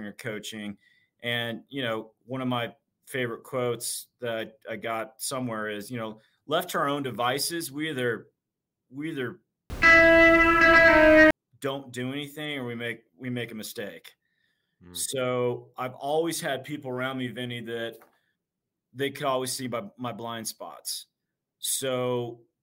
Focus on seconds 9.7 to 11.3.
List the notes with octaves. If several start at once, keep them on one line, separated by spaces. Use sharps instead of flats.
E4
E4
E4
D#4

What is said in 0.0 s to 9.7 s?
or coaching. And you know, one of my favorite quotes that I got somewhere is, you know, left to our own devices, we either we either